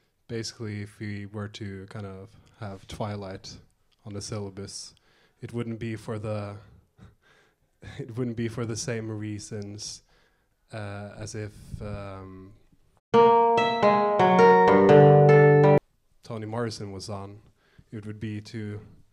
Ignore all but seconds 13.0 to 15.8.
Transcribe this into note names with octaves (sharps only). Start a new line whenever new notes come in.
A#3
E5
G#3
F#3
A#4
G2
D3
A4
G3